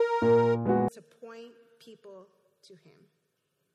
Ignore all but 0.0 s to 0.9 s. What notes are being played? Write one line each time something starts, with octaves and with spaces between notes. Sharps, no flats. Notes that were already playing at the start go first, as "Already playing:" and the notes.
Already playing: A#4
A#2
G#3 B3 F#4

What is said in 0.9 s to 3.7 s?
to point people to him.